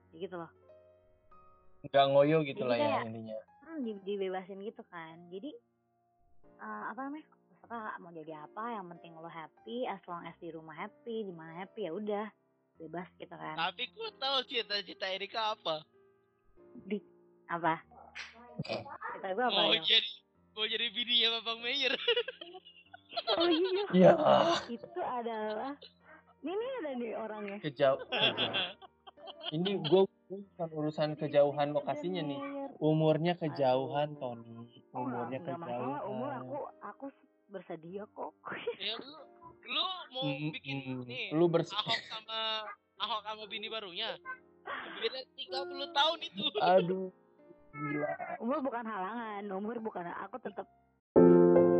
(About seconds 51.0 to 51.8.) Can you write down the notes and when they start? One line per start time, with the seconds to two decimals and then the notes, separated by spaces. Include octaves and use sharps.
51.16 F3 C4 F4 A4
51.56 C5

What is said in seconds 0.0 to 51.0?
gitu loh Nggak ngoyo gitu Jadi lah ya kayak- intinya. hmm, di- dibebasin gitu kan jadi eh, apa namanya terserah mau jadi apa yang penting lo happy as long as di rumah happy di mana happy ya udah bebas gitu kan Tapi gue tahu cita-cita Erika apa. di apa kita gue apa Mau ya jadi mau jadi bininya Babang Meyer. oh iya Ya. itu adalah ini ada nih orangnya Kejauh. Ini gue bukan urusan kejauhan lokasinya nih. Umurnya kejauhan, Tony. Oh, Umurnya nggak masalah umur kejauhan. aku aku bersedia kok ya lu lu mau Mm, bikin mm. nih Lu bers Ahok sama Ahok sama bini barunya. Beda 30 tahun itu. Aduh. Gila. umur bukan halangan umur bukan aku tetap